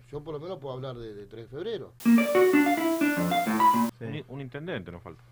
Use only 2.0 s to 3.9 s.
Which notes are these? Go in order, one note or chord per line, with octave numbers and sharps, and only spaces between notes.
A#3
D5
F#4
D4
F5
E4
D4
F2
F5
A2
B5
A#2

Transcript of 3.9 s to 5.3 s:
Sí. Un, un intendente nos falta.